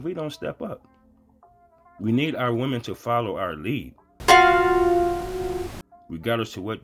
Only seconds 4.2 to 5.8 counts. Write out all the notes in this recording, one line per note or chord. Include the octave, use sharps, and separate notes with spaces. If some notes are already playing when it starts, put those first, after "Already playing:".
F4 F#4 F5